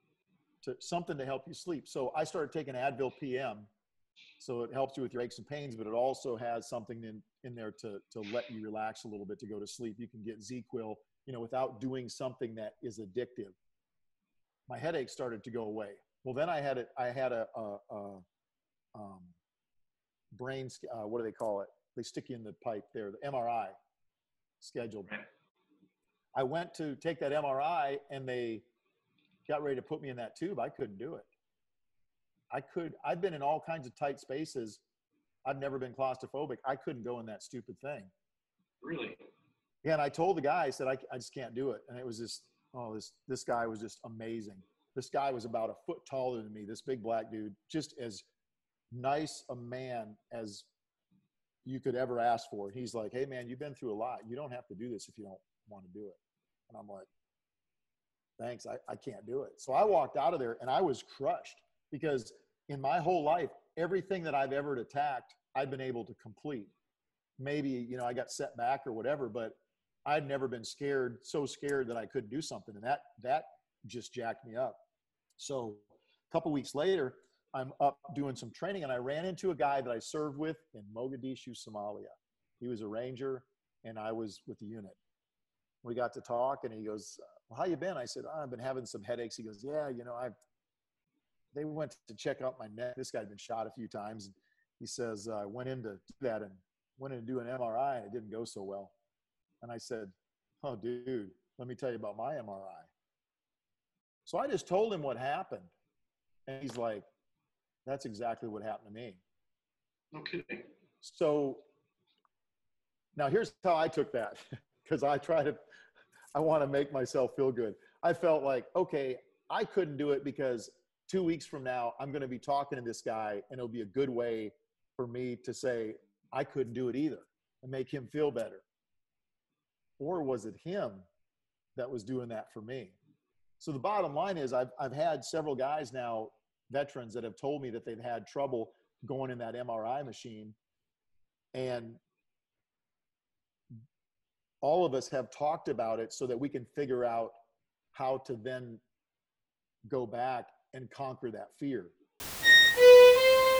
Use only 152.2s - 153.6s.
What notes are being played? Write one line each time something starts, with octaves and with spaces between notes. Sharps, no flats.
A#6
B4
C5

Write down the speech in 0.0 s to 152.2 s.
to something to help you sleep." So I started taking Advil PM so it helps you with your aches and pains, but it also has something in, in there to, to let you relax a little bit to go to sleep. You can get ZzzQuil, you know, without doing something that is addictive. My headache started to go away. Well, then I had it. I had a, a, a um, brain. Uh, what do they call it? They stick you in the pipe there. The MRI scheduled. I went to take that MRI, and they got ready to put me in that tube. I couldn't do it. I could, I've been in all kinds of tight spaces. I've never been claustrophobic. I couldn't go in that stupid thing. Really? Yeah. And I told the guy, I said, I, I just can't do it. And it was just, oh, this, this guy was just amazing. This guy was about a foot taller than me, this big black dude, just as nice a man as you could ever ask for. He's like, hey, man, you've been through a lot. You don't have to do this if you don't want to do it. And I'm like, thanks, I, I can't do it. So I walked out of there and I was crushed because in my whole life, everything that I've ever attacked, I've been able to complete. Maybe, you know, I got set back or whatever, but I'd never been scared, so scared that I couldn't do something. And that, that just jacked me up. So a couple weeks later, I'm up doing some training and I ran into a guy that I served with in Mogadishu, Somalia. He was a ranger and I was with the unit. We got to talk and he goes, well, how you been? I said, oh, I've been having some headaches. He goes, yeah, you know, I've they went to check out my neck. This guy had been shot a few times. and He says, I uh, went in to do that and went in to do an MRI and it didn't go so well. And I said, Oh, dude, let me tell you about my MRI. So I just told him what happened. And he's like, That's exactly what happened to me. No kidding. So now here's how I took that because I try to, I want to make myself feel good. I felt like, okay, I couldn't do it because two weeks from now, I'm going to be talking to this guy, and it'll be a good way for me to say, I couldn't do it either and make him feel better. Or was it him that was doing that for me? So the bottom line is, I've, I've had several guys now, veterans, that have told me that they've had trouble going in that MRI machine. And all of us have talked about it so that we can figure out how to then go back and conquer that fear.